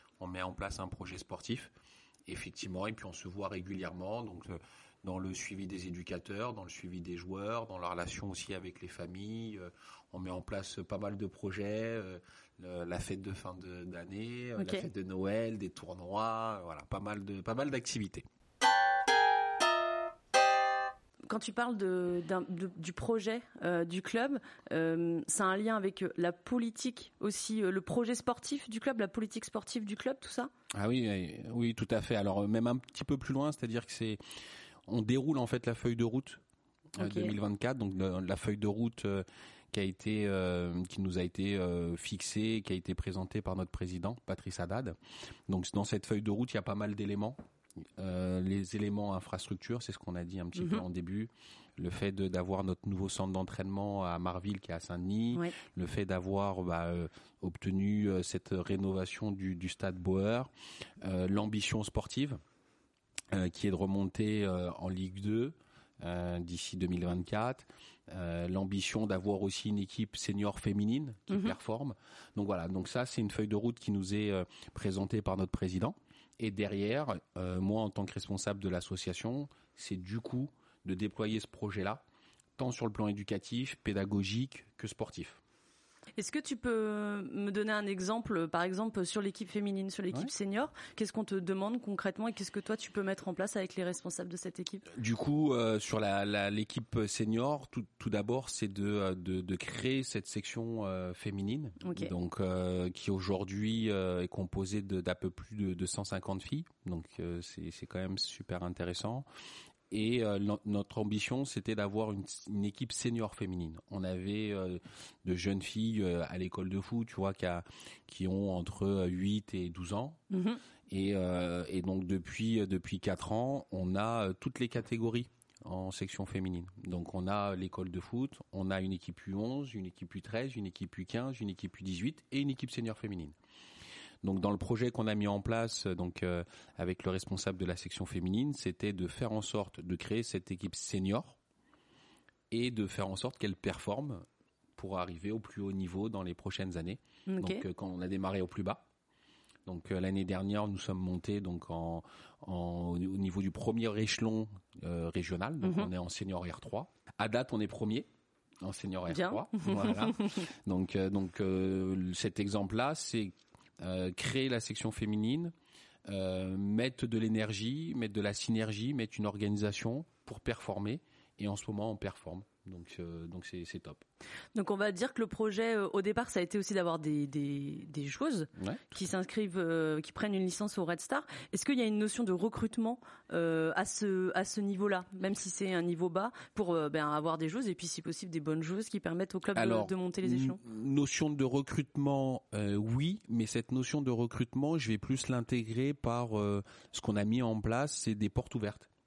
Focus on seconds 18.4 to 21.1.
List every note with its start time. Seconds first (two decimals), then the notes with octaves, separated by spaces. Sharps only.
18.61 B4 C#5 G5 A5
19.08 G#4 A#4 G5 G#5
19.60 F4 D#5 E5 A#5
20.34 G4 C5 D5 D#5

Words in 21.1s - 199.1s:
quand tu parles de, du projet euh, du club, euh, c'est un lien avec euh, la politique aussi, le projet sportif du club, la politique sportive du club, tout ça? Ah oui, oui, tout à fait. Alors même un petit peu plus loin, c'est-à-dire que c'est, on déroule en fait la feuille de route 2024, donc la feuille de route qui a été, qui nous a été fixée, qui a été présentée par notre président Patrice Haddad. Donc dans cette feuille de route, il y a pas mal d'éléments euh, les éléments infrastructures, c'est ce qu'on a dit un petit peu mhm. en début. Le fait d'avoir notre nouveau centre d'entraînement à Marville qui est à Saint-Denis, le fait d'avoir bah, euh, obtenu euh, cette rénovation du, stade Bauer, l'ambition sportive qui est de remonter en Ligue 2 d'ici 2024. l'ambition d'avoir aussi une équipe senior féminine qui mhm. performe. Donc voilà, donc ça c'est une feuille de route qui nous est présentée par notre président. Et derrière, euh, moi en tant que responsable de l'association, c'est du coup de déployer ce projet-là, tant sur le plan éducatif, pédagogique que sportif. Est-ce que tu peux me donner un exemple, par exemple sur l'équipe féminine, sur l'équipe senior? Qu'est-ce qu'on te demande concrètement et qu'est-ce que toi tu peux mettre en place avec les responsables de cette équipe? Du coup, euh, sur l'équipe senior, tout, d'abord, c'est de, de, créer cette section euh, féminine, donc euh, qui aujourd'hui est composée d'à peu plus de, de 150 filles. Donc c'est quand même super intéressant. Et euh, notre ambition, c'était d'avoir une, une, équipe senior féminine. On avait euh, de jeunes filles euh, à l'école de foot, tu vois, qui, a, qui ont entre 8 et 12 ans. Mm-hmm. Et, et, donc depuis depuis 4 ans, on a toutes les catégories en section féminine. Donc on a l'école de foot, on a une équipe U11, une équipe U13, une équipe U15, une équipe U18 et une équipe senior féminine. Donc dans le projet qu'on a mis en place, donc euh, avec le responsable de la section féminine, c'était de faire en sorte de créer cette équipe senior et de faire en sorte qu'elle performe pour arriver au plus haut niveau dans les prochaines années. Donc euh, quand on a démarré au plus bas. Donc euh, l'année dernière, nous sommes montés donc en, au niveau du premier échelon régional. Donc mhm. on est en senior R3. À date, on est premier en senior R3. Voilà. donc donc cet exemple-là, c'est euh, créer la section féminine, euh, mettre de l'énergie, mettre de la synergie, mettre une organisation pour performer. Et en ce moment, on performe. Donc, euh, donc c'est, c'est top. Donc, on va dire que le projet, euh, au départ, ça a été aussi d'avoir des, des, des joueuses qui s'inscrivent, euh, qui prennent une licence au Red Star. Est-ce qu'il y a une notion de recrutement à ce, à ce niveau-là, même si c'est un niveau bas, pour ben, avoir des joueuses et puis, si possible, des bonnes joueuses qui permettent au club de, de, monter les échelons? Notion de recrutement, oui, mais cette notion de recrutement, je vais plus l'intégrer par ce qu'on a mis en place, c'est des portes ouvertes.